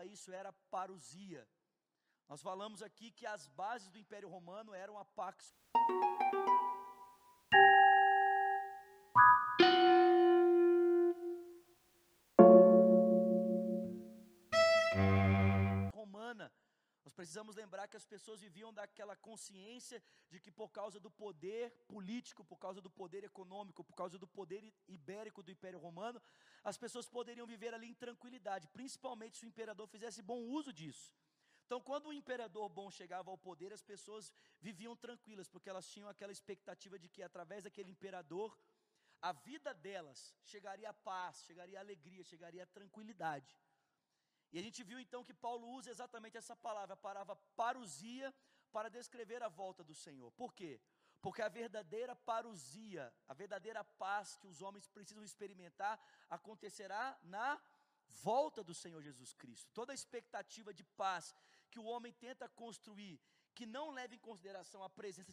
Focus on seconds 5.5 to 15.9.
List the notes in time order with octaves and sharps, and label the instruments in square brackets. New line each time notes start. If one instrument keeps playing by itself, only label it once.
[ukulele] A#5
F#4
G#5
G5
G4
B5
[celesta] G4 G5 G#5 G#6 A#6 F7
B5 D6 D#6 F#6 G#6
[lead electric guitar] F4 F#5
[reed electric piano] F#3 A3 F4 C#5
[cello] E5
G2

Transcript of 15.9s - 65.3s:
Romana, nós precisamos lembrar que as pessoas viviam daquela consciência de que por causa do poder político, por causa do poder econômico, por causa do poder ibérico do Império Romano, as pessoas poderiam viver ali em tranquilidade, principalmente se o imperador fizesse bom uso disso. Então, quando o imperador bom chegava ao poder, as pessoas viviam tranquilas, porque elas tinham aquela expectativa de que através daquele imperador, a vida delas chegaria a paz, chegaria a alegria, chegaria a tranquilidade. E a gente viu então que Paulo usa exatamente essa palavra, a palavra parousia, para descrever a volta do Senhor. Por quê? Porque a verdadeira parousia, a verdadeira paz que os homens precisam experimentar, acontecerá na volta do Senhor Jesus Cristo. Toda a expectativa de paz que o homem tenta construir, que não leva em consideração a presença